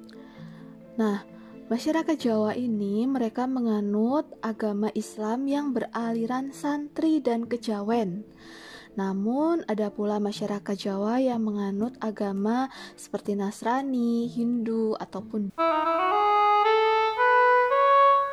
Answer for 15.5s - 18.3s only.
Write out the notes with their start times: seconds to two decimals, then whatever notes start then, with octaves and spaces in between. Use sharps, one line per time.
15.59 E4
15.72 D#4
15.85 E4
15.99 F#4
16.12 G#4
16.65 A4
17.18 B4
17.71 C#5